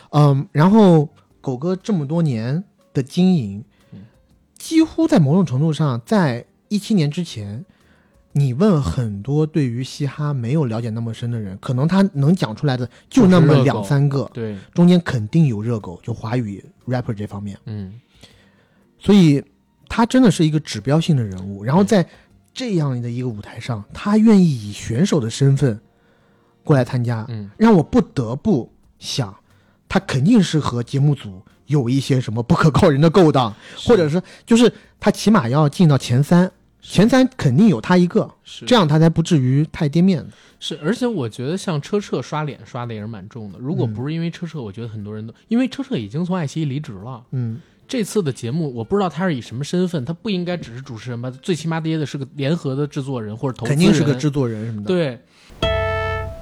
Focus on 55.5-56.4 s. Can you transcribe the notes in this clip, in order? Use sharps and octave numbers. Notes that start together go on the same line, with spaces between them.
C2 F#2 A4 E5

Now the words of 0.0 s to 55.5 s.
嗯，然后狗哥这么多年的经营嗯，几乎在某种程度上，在一七年之前，你问很多对于嘻哈没有了解那么深的人，可能他能讲出来的就那么两三个，对，中间肯定有热狗，就华语 rapper 这方面，嗯，所以他真的是一个指标性的人物。然后在这样的一个舞台上，他愿意以选手的身份过来参加，嗯，让我不得不想，他肯定是和节目组有一些什么不可告人的勾当，或者是就是他起码要进到前三，前三肯定有他一个，是这样他才不至于太跌面子。是，而且我觉得像车澈刷脸刷的也是蛮重的。如果嗯不是因为车澈，我觉得很多人都因为车澈已经从爱奇艺离职了。嗯，这次的节目我不知道他是以什么身份，他不应该只是主持人吧？最起码得也得是个联合的制作人或者投资人，肯定是个制作人什么的。，对，